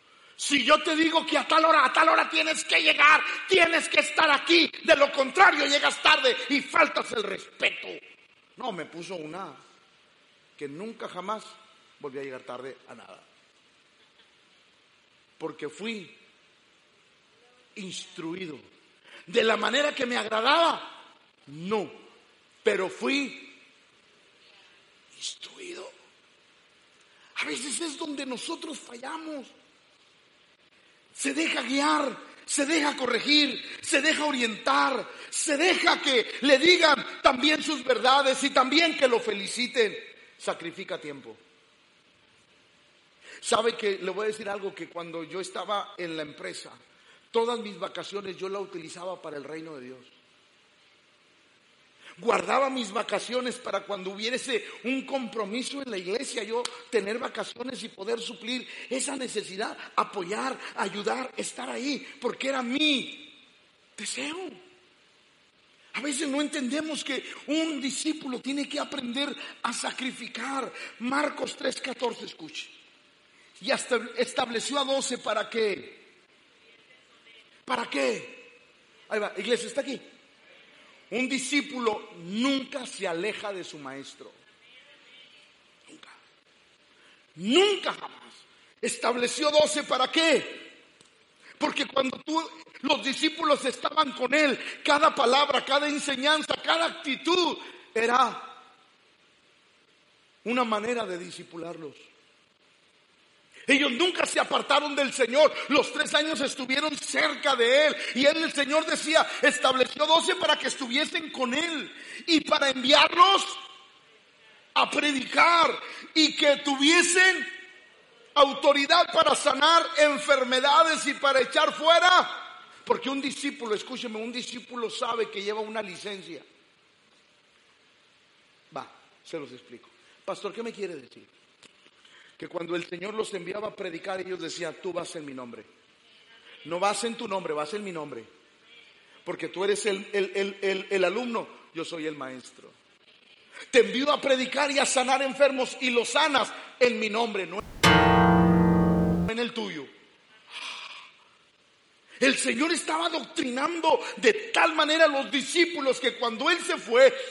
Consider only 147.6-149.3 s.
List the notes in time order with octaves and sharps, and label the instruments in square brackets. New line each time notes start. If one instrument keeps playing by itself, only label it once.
[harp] E2 F3 [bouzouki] A2 D#3